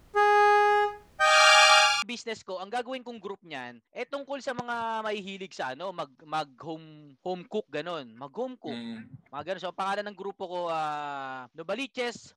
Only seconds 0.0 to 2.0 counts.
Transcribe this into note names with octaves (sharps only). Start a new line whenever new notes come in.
G#4
D#5 G5 G#5 D6 F6 G6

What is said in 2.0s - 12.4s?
ang business ko, ang gagawin kong group niyan, eh tungkol sa mga mahihilig sa ano, mag, mag home, home cook, ganon. Mag home cook. Mm. Mga ganon. So, ang pangalan ng grupo ko, ah, Novaliches